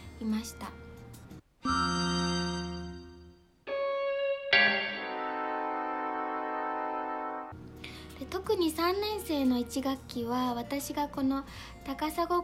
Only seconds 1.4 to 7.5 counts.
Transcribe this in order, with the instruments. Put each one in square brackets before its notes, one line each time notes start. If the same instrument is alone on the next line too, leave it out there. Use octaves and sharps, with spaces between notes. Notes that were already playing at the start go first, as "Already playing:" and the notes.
[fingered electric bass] D#2 C4 [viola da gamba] F3 [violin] A#5 G6 [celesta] D6 E6 F6
[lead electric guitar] C#5
[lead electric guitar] G2 G#3 [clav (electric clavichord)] G4 C#5 F5
[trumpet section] C4 D#4 F#4 A4 B4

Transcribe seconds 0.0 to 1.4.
いました。